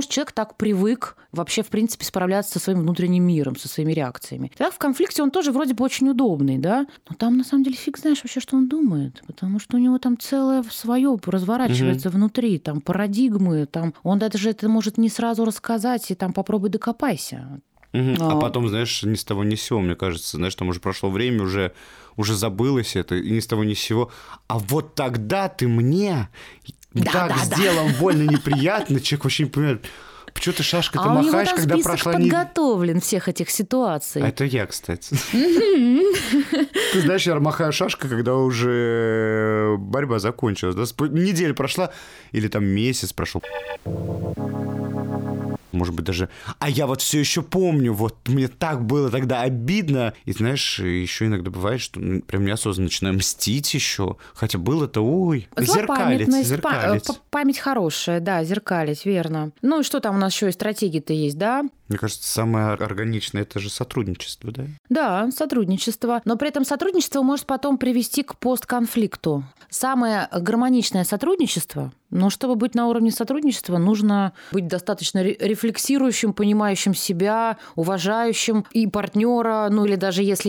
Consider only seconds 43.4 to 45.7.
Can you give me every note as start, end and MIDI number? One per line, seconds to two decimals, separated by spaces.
43.43 43.76 71
43.43 43.76 74
43.43 43.76 80
43.43 43.76 81
43.86 44.33 42
43.86 44.33 45
43.86 44.33 50
43.86 44.33 52
43.86 44.33 53
44.37 45.55 44
44.37 45.55 49
44.37 45.55 56
44.37 45.55 59
44.37 45.55 61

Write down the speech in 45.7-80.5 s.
может быть, даже. А я вот все еще помню, вот мне так было тогда обидно. И знаешь, еще иногда бывает, что прям неосознанно начинаю мстить еще. Хотя было-то, ой, зеркалить, зеркалить. Память хорошая, да, зеркалить, верно. Ну и что там у нас еще и стратегии-то есть, да? Мне кажется, самое органичное это же сотрудничество, да? Да, сотрудничество. Но при этом сотрудничество может потом привести к постконфликту. Самое гармоничное сотрудничество но чтобы быть на уровне сотрудничества, нужно быть достаточно рефлексирующим, понимающим себя, уважающим и партнера. Ну или даже если